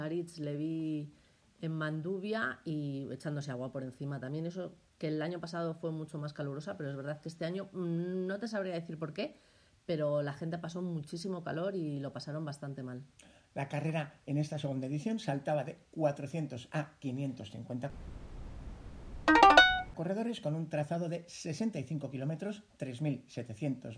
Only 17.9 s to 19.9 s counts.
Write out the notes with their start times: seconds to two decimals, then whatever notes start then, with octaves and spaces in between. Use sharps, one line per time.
19.28 D#4
19.35 A#4
19.43 G4
19.50 D4
19.57 F#5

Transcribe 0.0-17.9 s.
a Aritz le vi en Manduvia y echándose agua por encima también, eso que el año pasado fue mucho más calurosa, pero es verdad que este año mm, no te sabría decir por qué, pero la gente pasó muchísimo calor y lo pasaron bastante mal. La carrera en esta segunda edición saltaba de 400 a 550